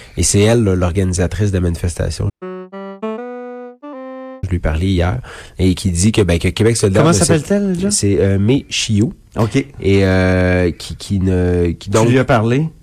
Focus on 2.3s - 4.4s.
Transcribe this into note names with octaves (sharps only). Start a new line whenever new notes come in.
F#3
G3
A3
B3
D4
C4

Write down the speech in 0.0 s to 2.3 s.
Et c'est elle, l'organisatrice de la manifestation.